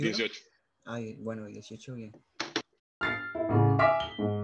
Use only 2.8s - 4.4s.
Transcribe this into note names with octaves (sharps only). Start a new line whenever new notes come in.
F6 A6 C7
E4
A1 C#3
E5 G#5 D6 F6 B6
G7
G#2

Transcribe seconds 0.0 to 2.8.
18. Ay, bueno, 18, bien.